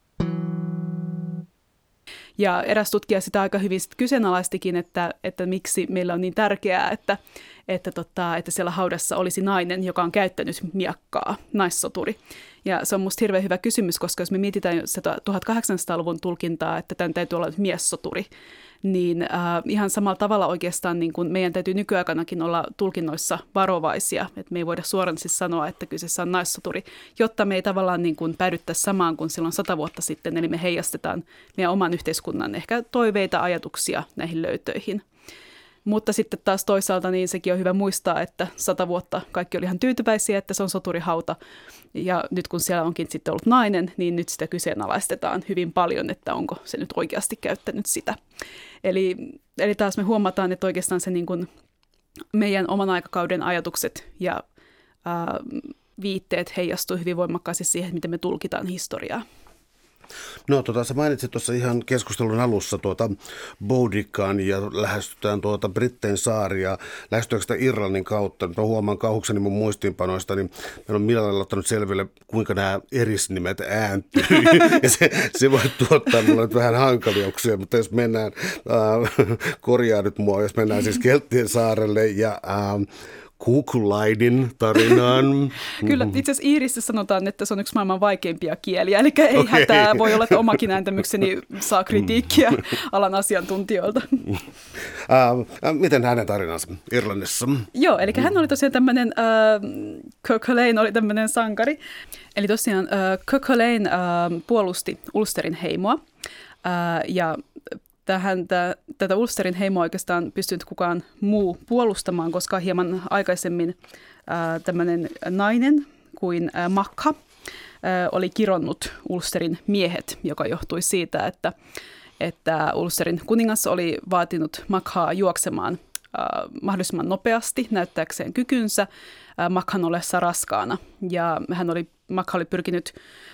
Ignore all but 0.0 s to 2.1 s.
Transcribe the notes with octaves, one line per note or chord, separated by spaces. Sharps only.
E3 F#3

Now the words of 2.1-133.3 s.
Ja eräs tutkija sitä aika hyvin kyseenalaistikin, että, että miksi meillä on niin tärkeää, että, että, tota, että siellä haudassa olisi nainen, joka on käyttänyt miakkaa, naissoturi. Ja se on musta hirveän hyvä kysymys, koska jos me mietitään se 1800-luvun tulkintaa, että tämän täytyy olla miessoturi, niin äh, ihan samalla tavalla oikeastaan niin kuin meidän täytyy nykyaikanakin olla tulkinnoissa varovaisia, että me ei voida suoraan siis sanoa, että kyseessä on naissoturi, jotta me ei tavallaan niin kuin päädyttäisi samaan kuin silloin sata vuotta sitten, eli me heijastetaan meidän oman yhteiskunnan ehkä toiveita, ajatuksia näihin löytöihin. Mutta sitten taas toisaalta niin sekin on hyvä muistaa, että sata vuotta kaikki oli ihan tyytyväisiä, että se on soturihauta. Ja nyt kun siellä onkin sitten ollut nainen, niin nyt sitä kyseenalaistetaan hyvin paljon, että onko se nyt oikeasti käyttänyt sitä. Eli, eli taas me huomataan, että oikeastaan se niin kuin meidän oman aikakauden ajatukset ja ää, viitteet heijastuu hyvin voimakkaasti siihen, miten me tulkitaan historiaa. No tota, sä mainitsit tuossa ihan keskustelun alussa tuota Boudikan ja lähestytään tuota Brittein saaria. Lähestytäänkö sitä Irlannin kautta? Nyt mä huomaan kauhukseni mun muistiinpanoista, niin meillä on millään ottanut selville, kuinka nämä erisnimet ääntyy. ja se, se voi tuottaa mulle nyt vähän hankaliuksia, mutta jos mennään, äh, korjaa nyt mua, jos mennään siis Kelttien saarelle ja äh, Kukulaidin tarinaan. Kyllä, itse asiassa Iirissä sanotaan, että se on yksi maailman vaikeimpia kieliä, eli ei okay. hätää, voi olla, että omakin ääntämykseni saa kritiikkiä alan asiantuntijoilta. Uh, miten hänen tarinansa Irlannissa? Joo, eli hän oli tosiaan tämmöinen, uh, Kirk Lane oli tämmöinen sankari, eli tosiaan uh, Kirk Lane uh, puolusti Ulsterin heimoa, ja tähän, tä, tätä Ulsterin heimoa oikeastaan pystynyt kukaan muu puolustamaan, koska hieman aikaisemmin ää, tämmöinen nainen kuin ää, Makha ää, oli kironnut Ulsterin miehet, joka johtui siitä, että, että Ulsterin kuningas oli vaatinut Makhaa juoksemaan ää, mahdollisimman nopeasti näyttääkseen kykynsä ää, Makhan ollessa raskaana. Ja hän oli, Makha oli pyrkinyt